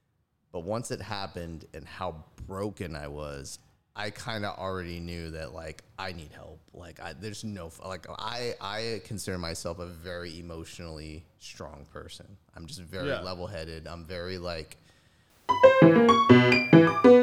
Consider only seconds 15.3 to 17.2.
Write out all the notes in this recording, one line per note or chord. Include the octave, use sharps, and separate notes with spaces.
B5
C5
E3
A#3
C#6
B2
D7
E3
D6
B3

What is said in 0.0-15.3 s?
But once it happened and how broken I was, I kind of already knew that like I need help. Like I, there's no like I I consider myself a very emotionally strong person. I'm just very Yeah. level headed. I'm very like.